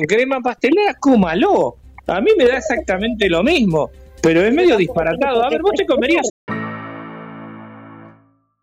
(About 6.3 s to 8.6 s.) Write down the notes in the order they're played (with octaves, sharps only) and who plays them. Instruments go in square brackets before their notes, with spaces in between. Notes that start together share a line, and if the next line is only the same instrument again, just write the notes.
[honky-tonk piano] A1 A2 A3 D6 E6 A#6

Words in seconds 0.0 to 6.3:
crema pastelera, cómalo. A mí me da exactamente lo mismo, pero es medio disparatado. A ver, ¿vos te comerías